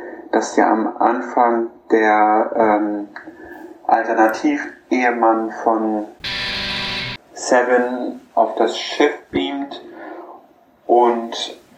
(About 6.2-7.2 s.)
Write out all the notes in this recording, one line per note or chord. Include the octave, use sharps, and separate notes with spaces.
B2 G3